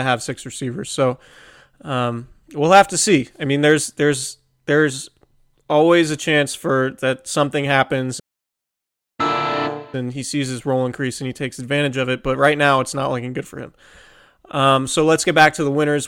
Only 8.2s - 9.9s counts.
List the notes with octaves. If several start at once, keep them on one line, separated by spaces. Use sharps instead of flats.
A#2 D3 D4 E4 E6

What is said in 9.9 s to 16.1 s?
and he sees his role increase and he takes advantage of it. But right now, it's not looking good for him. Um, so let's get back to the winners.